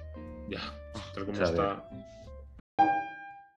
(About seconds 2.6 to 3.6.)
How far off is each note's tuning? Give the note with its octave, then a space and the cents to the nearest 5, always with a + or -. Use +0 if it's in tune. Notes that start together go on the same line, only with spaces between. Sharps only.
G5 +30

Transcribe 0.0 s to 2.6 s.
Ya, tal como está.